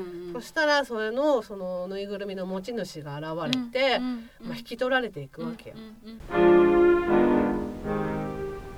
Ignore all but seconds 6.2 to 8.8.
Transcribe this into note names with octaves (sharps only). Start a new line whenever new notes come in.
F3 G#3 D4 F4
D#3 G#3 B3 D4
D#3 G#3 C4 G4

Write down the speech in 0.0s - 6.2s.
そしたらそれのそのぬいぐるみの持ち主が現れて、まあ、引き取られていくわけよ。